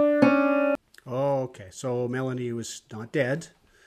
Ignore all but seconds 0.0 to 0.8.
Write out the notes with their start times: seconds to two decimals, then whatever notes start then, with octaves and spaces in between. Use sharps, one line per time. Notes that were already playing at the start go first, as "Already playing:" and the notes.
Already playing: D4
0.22 C#4